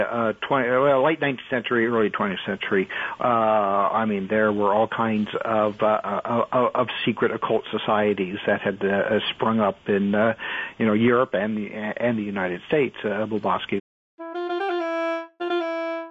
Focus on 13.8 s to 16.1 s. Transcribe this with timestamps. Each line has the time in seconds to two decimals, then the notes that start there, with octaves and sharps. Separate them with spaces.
14.19 E4
14.34 F4
14.49 F4
14.60 G4
14.70 F4
14.80 E4
15.40 F4
15.50 F4
15.60 E4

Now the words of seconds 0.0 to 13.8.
uh, twenty, well, late nineteenth century, early twentieth century. Uh, I mean, there were all kinds of uh, uh, of secret occult societies that had uh, sprung up in uh, you know Europe and the and the United States. Uh, Blavatsky